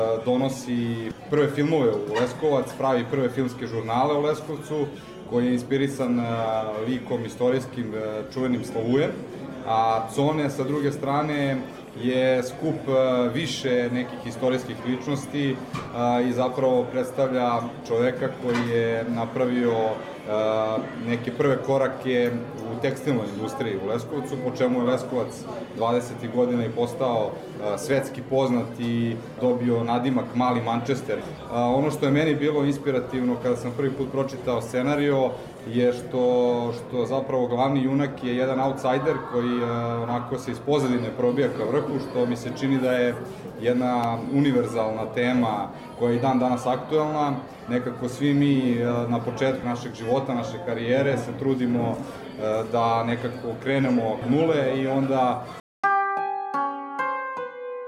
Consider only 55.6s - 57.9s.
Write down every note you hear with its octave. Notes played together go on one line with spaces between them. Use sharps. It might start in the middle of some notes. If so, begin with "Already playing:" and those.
G4
G#5
C#4
C5
B4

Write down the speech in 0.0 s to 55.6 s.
donosi prve filmove u Leskovac, pravi prve filmske žurnale u Leskovcu, koji je inspirisan e, likom istorijskim e, čuvenim Slavujem, a Cone sa druge strane je skup više nekih istorijskih ličnosti i zapravo predstavlja čoveka koji je napravio neke prve korake tekstilnoj industriji u Leskovcu, po čemu je Leskovac 20. godina i postao svetski poznat i dobio nadimak Mali Manchester. Ono što je meni bilo inspirativno kada sam prvi put pročitao scenario je što, što zapravo glavni junak je jedan outsider koji onako se iz pozadine probija ka vrhu, što mi se čini da je jedna univerzalna tema koja je i dan danas aktuelna. Nekako svi mi na početku našeg života, naše karijere se trudimo da nekako krenemo nule i onda